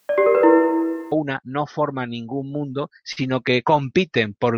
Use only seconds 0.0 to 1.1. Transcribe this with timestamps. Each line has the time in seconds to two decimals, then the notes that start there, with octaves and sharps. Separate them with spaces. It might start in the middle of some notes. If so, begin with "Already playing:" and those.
0.09 D5
0.18 G4
0.26 A#4
0.35 B4
0.43 E4